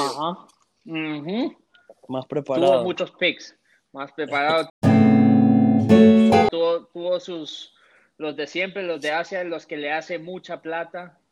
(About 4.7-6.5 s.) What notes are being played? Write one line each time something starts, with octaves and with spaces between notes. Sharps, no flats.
A2 C#3 B3 C4
A3 F#4 C#5
G#4 B4 F5 G5 A5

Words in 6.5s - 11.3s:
tuvo, tuvo sus. Los de siempre, los de Asia, los que le hace mucha plata.